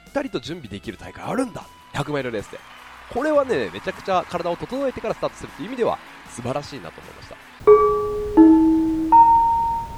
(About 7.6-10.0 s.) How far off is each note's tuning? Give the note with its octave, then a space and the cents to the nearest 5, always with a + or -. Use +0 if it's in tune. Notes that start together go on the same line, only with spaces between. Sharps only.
G#4 +15
E4 -45
A#5 -20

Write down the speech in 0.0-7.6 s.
たりと準備できる大会あるんだ !100 マイルレースで。これはね、めちゃくちゃ体を整えてからスタートするっていう意味では素晴らしいなと思いました。